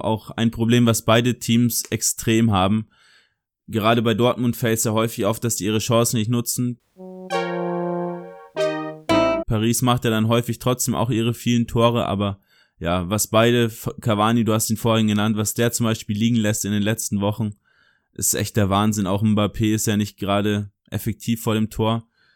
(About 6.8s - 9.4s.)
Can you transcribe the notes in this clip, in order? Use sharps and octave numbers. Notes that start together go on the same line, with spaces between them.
F#3
F3 A#4 C#5 G5
D#3 D#4 G4 D#5
A1 G3 C4 D#4 E4